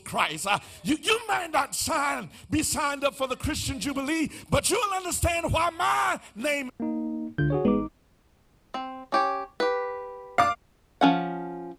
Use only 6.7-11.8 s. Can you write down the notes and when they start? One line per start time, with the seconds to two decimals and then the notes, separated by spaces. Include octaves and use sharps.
6.80 A#3 D#4
7.38 C#2 D3 F4 G6
7.50 F#4 G#4 C#5
7.65 A1 G#3 B3 D#4 D6
8.74 C4
9.12 C#4 G4 C#5
9.60 G4 B4
10.38 D4 F5 D6
11.01 F3 C#4 F#5